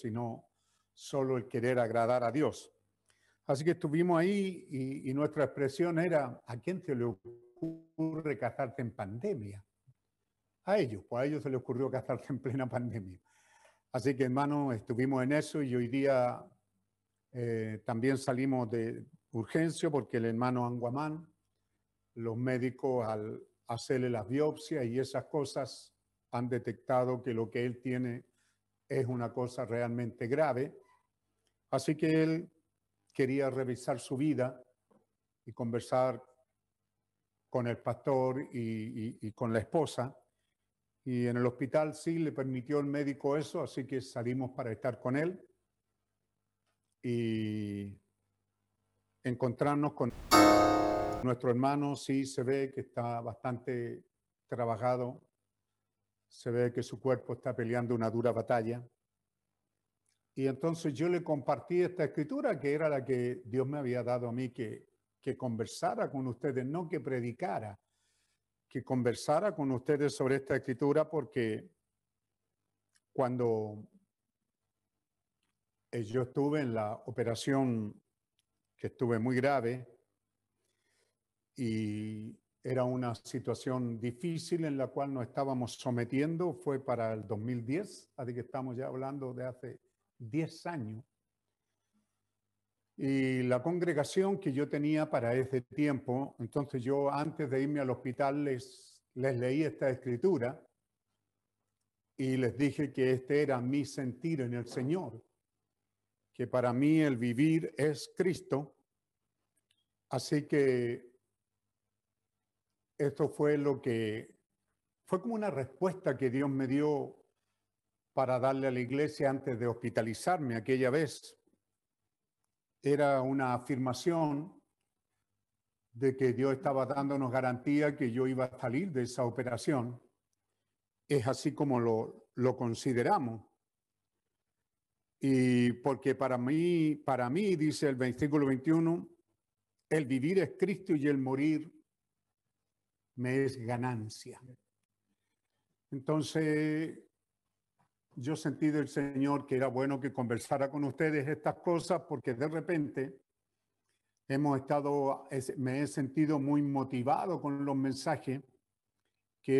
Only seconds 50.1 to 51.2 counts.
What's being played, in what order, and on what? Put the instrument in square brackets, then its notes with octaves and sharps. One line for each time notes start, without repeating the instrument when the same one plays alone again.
[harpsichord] C#2 G#2 D#4 A4 A#5 C#6